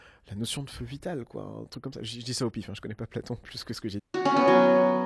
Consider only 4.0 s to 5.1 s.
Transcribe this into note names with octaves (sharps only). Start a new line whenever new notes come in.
F#4
C#4
B3
F#3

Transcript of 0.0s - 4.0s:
la notion de feu vital, quoi. Un truc comme ça. Je, dis ça au pif, hein, je connais pas Platon plus que ce que j'ai